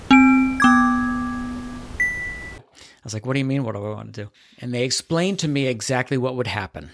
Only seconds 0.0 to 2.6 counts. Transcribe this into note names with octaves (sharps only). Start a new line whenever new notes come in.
C4 D7
B3 D6 G#6
B6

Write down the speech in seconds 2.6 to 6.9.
I was like, what do you mean? What do I want to do? And they explained to me exactly what would happen.